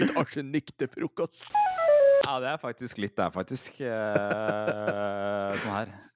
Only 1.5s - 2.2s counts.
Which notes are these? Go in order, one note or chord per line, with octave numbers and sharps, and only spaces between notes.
G#5
F#5
E5
D5
C#5